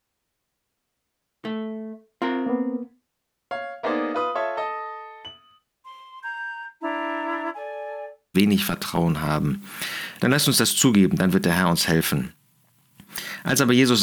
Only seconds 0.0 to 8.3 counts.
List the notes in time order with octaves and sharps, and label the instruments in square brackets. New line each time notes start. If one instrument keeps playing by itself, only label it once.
[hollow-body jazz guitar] A3
[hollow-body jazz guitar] C4 A#4 [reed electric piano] F4
[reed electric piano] A#3 B3
[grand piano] C#5 F5
A#3 B3 D#4 G#4 C5 D5
F4 B4 D#6
F4 A4 C#5 E5
A4 D#5
F#7
[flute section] C6
A#5 G6
D4 E4 A#5
A4 D5 G#5